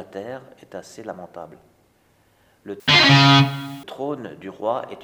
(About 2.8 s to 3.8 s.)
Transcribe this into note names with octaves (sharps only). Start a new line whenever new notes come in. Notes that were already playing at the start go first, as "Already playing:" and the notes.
D3
F4
D#4
C#4
C#3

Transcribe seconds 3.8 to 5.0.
trône du roi est